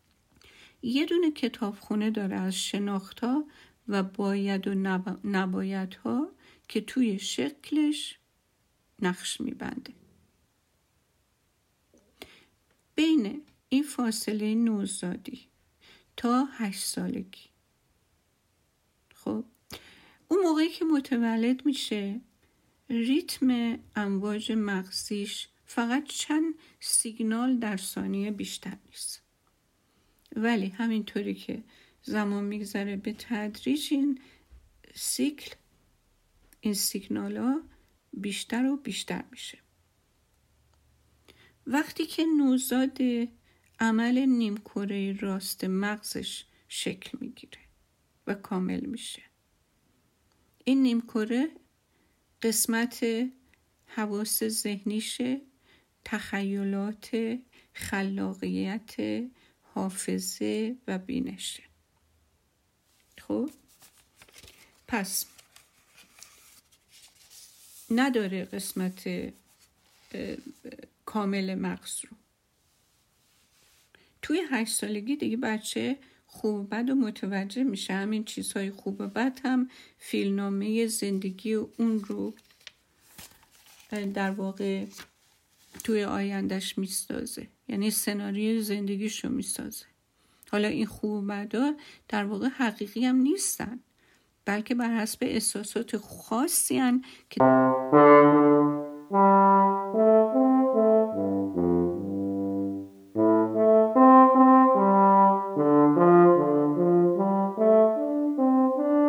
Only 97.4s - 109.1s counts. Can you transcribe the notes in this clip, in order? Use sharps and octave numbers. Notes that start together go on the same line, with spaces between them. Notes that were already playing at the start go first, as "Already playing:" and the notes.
Already playing: C3
D3
D3
G3
A3
C4
A3
G2
F2
G2
A2
A3
C4
C4
G3
D3
F3
D3
F3
G3
A3
D4
C4
D4